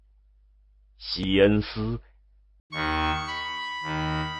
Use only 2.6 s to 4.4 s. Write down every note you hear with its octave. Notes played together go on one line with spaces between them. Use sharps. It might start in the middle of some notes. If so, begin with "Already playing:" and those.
D#2 D#3 C#6
B5
D#2 D#3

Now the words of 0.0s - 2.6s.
西恩斯。